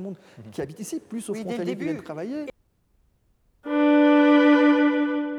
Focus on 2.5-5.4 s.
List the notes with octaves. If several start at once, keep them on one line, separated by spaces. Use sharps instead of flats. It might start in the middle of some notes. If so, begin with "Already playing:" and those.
D4 B4